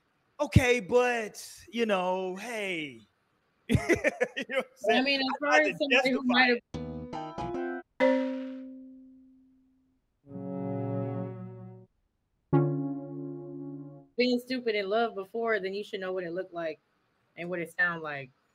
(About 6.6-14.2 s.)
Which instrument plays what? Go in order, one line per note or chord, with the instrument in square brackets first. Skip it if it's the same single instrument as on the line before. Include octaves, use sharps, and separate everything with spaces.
[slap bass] D#2 [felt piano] B3
[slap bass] D#3 [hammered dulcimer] E4 [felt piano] G5 A5
[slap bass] B1 E3 F3 [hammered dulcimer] F4 B4 [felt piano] G#5
[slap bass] C4 [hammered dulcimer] E5 F#5 G5
[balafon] C4 C5 D5
[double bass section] A#2 F#3 [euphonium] C#3
[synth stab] D3 C#4 F4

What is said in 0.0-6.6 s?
okay, but you know, hey. you know what I'm I mean, as I far as to somebody who might have